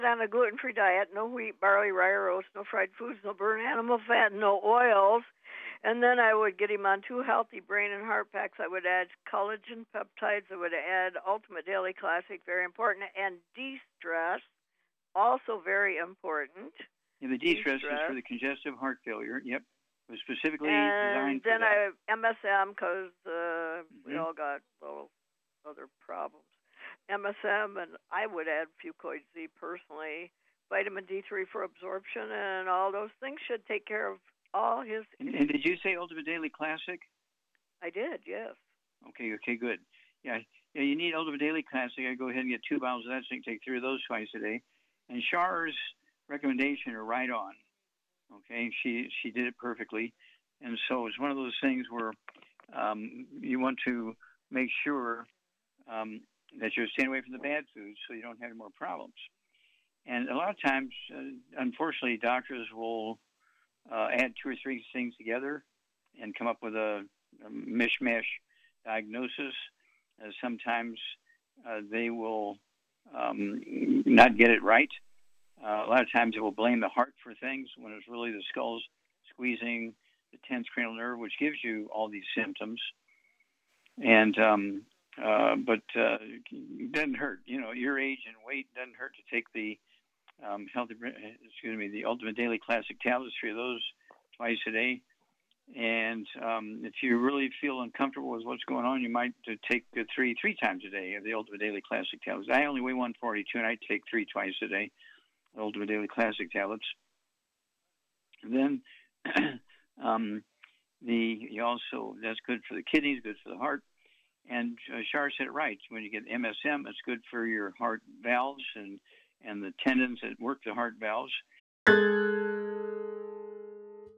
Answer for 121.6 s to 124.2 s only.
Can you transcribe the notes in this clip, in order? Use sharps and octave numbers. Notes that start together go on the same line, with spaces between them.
G#3 A4 F#6 G#6 A6